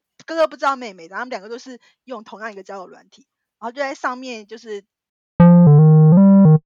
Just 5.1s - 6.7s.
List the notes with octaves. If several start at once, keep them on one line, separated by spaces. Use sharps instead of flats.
F3
D3
D#3
F3
G3
D#3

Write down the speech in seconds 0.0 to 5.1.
哥哥不知道妹妹，然后他们两个都是用同样一个交友软体，然后就在上面就是。